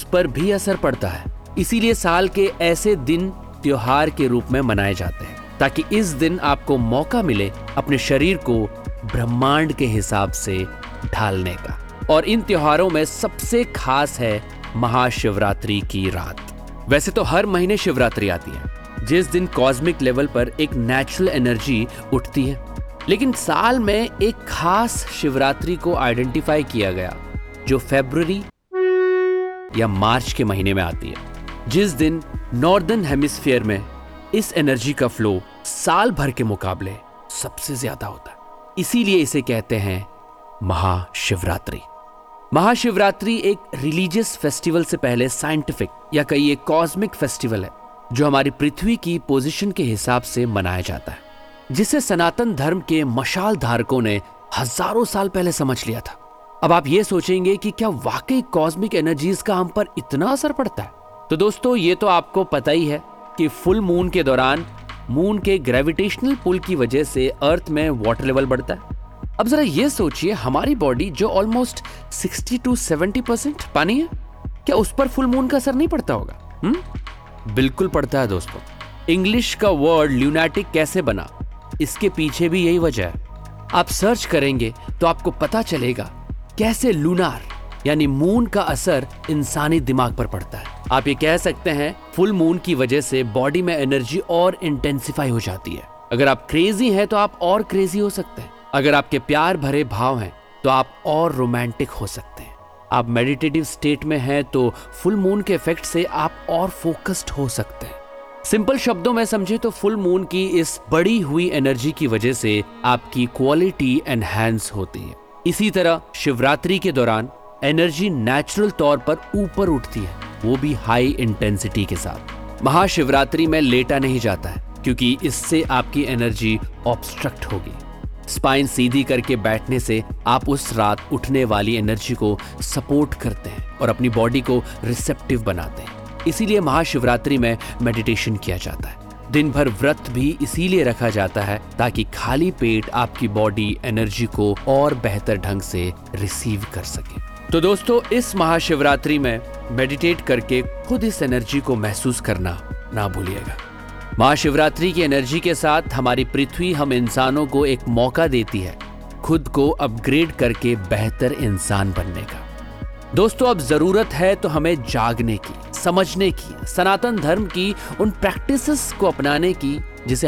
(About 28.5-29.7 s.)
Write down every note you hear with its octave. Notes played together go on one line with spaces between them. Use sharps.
F#4